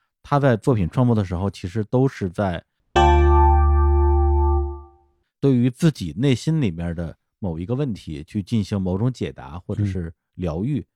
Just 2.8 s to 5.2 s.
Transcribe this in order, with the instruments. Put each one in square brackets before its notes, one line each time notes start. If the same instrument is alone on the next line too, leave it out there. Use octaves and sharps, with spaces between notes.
[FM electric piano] D2 F4 G5 A5 D6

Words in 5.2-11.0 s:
对于自己内心里面的某一个问题去进行某种解答或者嗯是疗愈。